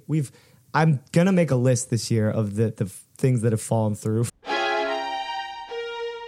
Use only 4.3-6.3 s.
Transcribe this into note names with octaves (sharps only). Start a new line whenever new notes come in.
C#4 F4 G#4 E5 G5 G#5
G5 A#5
A#4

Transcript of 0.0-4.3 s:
We've. I'm gonna make a list this year of the the things that have fallen through